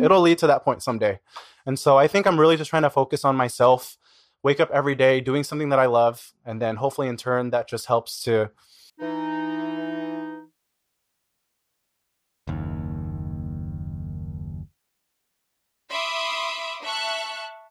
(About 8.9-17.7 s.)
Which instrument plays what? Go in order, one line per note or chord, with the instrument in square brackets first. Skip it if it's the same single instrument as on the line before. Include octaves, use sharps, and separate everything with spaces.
[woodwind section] E3 D#4
[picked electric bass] F#1 D#2
[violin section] E5 B5 C6 D6 D#6
E5 A5 C#6 F#6